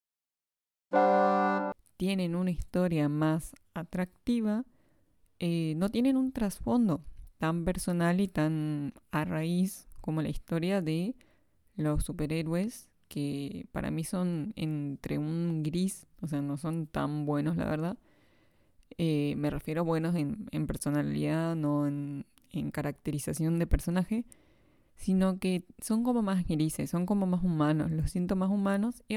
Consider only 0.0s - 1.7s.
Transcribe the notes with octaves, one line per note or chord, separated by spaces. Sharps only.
G3 D4 C5 F#5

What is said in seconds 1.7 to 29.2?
tienen una historia más atractiva, eh, no tienen un trasfondo tan personal y tan a raíz como la historia de los superhéroes que para mí son entre un gris, o sea, no son tan buenos, la verdad. Eh, me refiero a buenos en, personalidad, no en, caracterización de personaje, sino que son como más grises, son como más humanos, los siento más humanos y